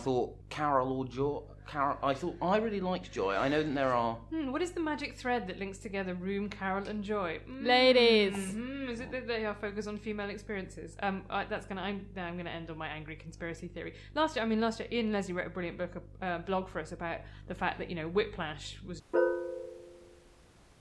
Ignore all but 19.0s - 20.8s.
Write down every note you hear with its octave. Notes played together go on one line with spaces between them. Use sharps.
F4 A4 B4 C5 E5 A#5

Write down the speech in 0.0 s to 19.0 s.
thought Carol or Joy. Carol, I thought I really liked Joy. I know that there are. Hmm, what is the magic thread that links together Room, Carol, and Joy? Mm, Ladies, hmm, is it that they are focused on female experiences? Um, I, that's gonna. I'm, now I'm gonna end on my angry conspiracy theory. Last year, I mean, last year, Ian Leslie wrote a brilliant book, uh, blog for us about the fact that you know Whiplash was